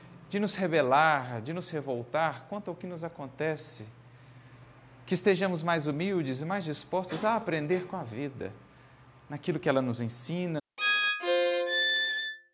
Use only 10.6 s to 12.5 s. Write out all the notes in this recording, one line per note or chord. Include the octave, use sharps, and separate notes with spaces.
D#6 G#6
F4 C5
A6